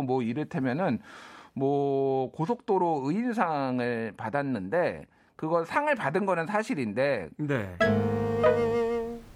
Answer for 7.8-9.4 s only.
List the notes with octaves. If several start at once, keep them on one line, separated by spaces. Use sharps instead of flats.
G#2 D#3 A3 A#3 E5 G#6
B4 D#5